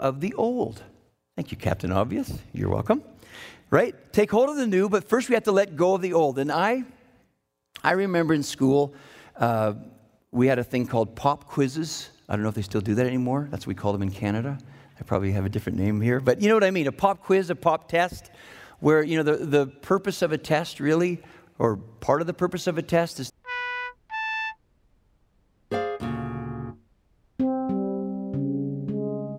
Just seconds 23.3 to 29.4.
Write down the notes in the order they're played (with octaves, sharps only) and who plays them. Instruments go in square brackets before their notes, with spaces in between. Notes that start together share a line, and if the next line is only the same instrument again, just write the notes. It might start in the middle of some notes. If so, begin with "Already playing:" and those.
[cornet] B4
A5
[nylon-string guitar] G#4 C5 D5 F5
D2 A#2 C#3
[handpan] C4
G3
C#3
G#3